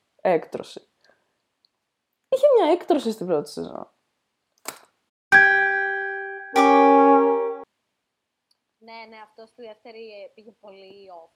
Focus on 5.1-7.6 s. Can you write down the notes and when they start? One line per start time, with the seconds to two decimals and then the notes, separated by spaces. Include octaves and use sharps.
5.32 G4 G6 G#6
6.56 C#4 G4 A#4 C#6 D6